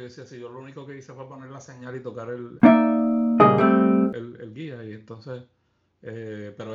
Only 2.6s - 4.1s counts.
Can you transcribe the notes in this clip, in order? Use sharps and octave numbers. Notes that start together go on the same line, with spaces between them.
A#3 D#4 D5 E5
A#2 C#3 G3 A#3 G#4 D#5
G3 A3 C4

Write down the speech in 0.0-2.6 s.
decía, si yo lo único que hice fue poner la señal y tocar el,